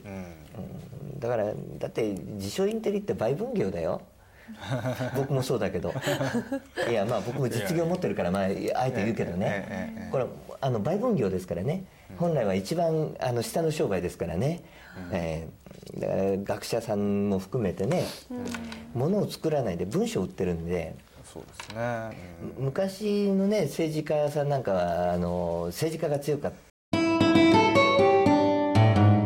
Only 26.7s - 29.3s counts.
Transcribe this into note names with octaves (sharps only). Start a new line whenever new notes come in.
E4
E4
E4
A4
C#5
G4
D4
A2
G#2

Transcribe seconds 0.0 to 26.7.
うん。だからだって自称インテリって売分業だよ僕もそうだけど。いやまあ僕も実業持ってるからまああえて言うけどね。ええええええ。これあの売分業ですからね。本来は一番あの下の商売ですからね、えーだから学者さんも含めてね物を作らないで文章を売ってるんで。そうですね、うん。昔のね政治家さんなんかはあの政治家が強かっ